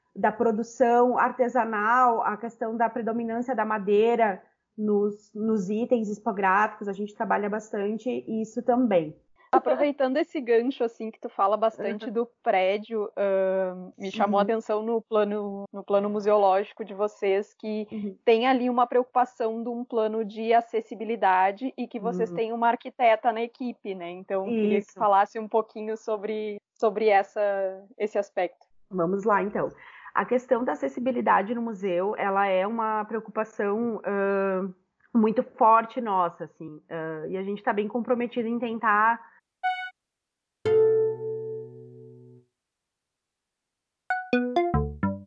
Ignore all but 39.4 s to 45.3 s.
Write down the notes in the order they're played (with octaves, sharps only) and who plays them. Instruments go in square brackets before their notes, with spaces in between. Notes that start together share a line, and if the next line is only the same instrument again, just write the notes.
[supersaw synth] F#5
[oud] B2 A4 F5
[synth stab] F#5
B3
F4
D2
G2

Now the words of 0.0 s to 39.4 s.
da produção artesanal, a questão da predominância da madeira nos, nos itens expográficos, a gente trabalha bastante isso também. Aproveitando esse gancho, assim, que tu fala bastante do prédio, uh, me chamou uhum. a atenção no plano, no plano museológico de vocês, que uhum. tem ali uma preocupação de um plano de acessibilidade e que vocês uhum. têm uma arquiteta na equipe, né? Então, Isso. queria que falasse um pouquinho sobre, sobre essa, esse aspecto. Vamos lá, então. A questão da acessibilidade no museu, ela é uma preocupação uh, muito forte nossa, assim, uh, e a gente está bem comprometido em tentar